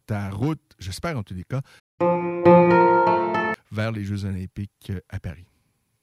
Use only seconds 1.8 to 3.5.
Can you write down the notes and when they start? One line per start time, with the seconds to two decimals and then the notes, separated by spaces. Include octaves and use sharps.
2.00 F3
2.45 F3
2.70 A#4
3.07 A3
3.34 A4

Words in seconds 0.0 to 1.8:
ta route, j'espère en tous les cas,